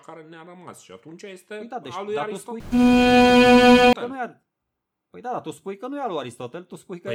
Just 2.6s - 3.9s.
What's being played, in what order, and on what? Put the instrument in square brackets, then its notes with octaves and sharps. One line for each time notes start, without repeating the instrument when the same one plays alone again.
[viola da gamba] B3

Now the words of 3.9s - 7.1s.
Tu spui că nu e Păi da, dar tu spui că nu e a lui Aristotel, tu spui că păi